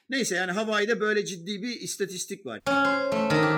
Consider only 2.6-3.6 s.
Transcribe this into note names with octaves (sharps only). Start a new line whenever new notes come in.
C#4
C5
A3
D#3
G4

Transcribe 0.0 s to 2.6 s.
Neyse yani Hawaii'de böyle ciddi bir istatistik var.